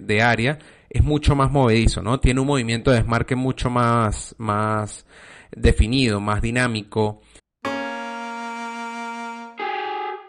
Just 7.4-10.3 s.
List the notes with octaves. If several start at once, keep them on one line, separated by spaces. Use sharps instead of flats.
A#3 C#4
G4 G#4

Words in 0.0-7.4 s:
de área, es mucho más movedizo, ¿no? Tiene un movimiento de desmarque mucho más, más definido, más dinámico,